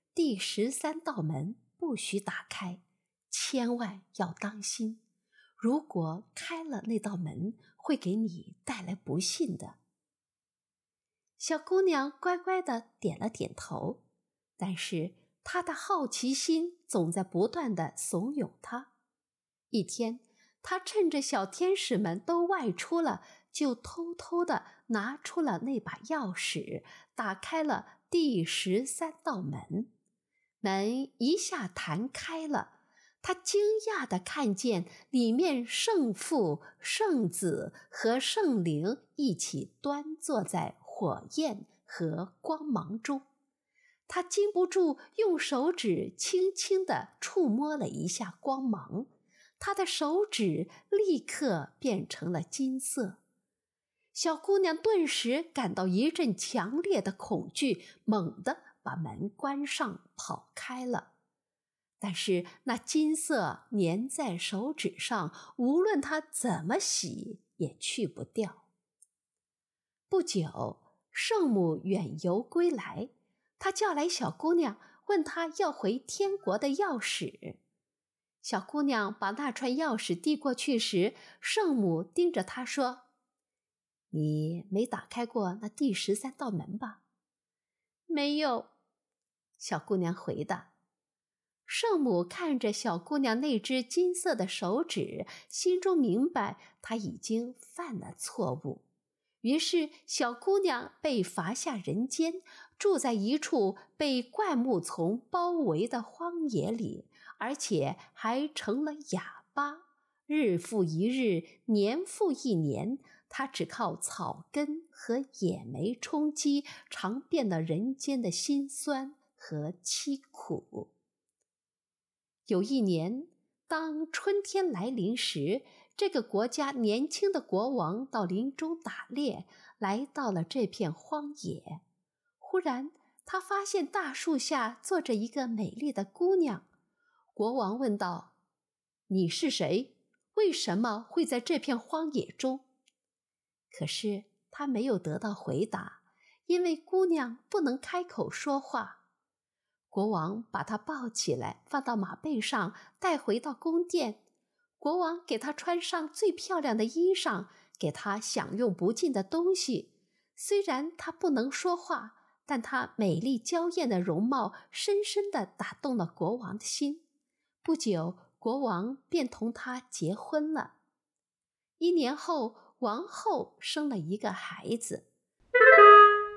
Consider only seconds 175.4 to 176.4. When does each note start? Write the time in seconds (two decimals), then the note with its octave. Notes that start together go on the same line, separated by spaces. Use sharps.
175.55 B4
175.60 A4
175.66 C5
175.72 E5
175.78 G#4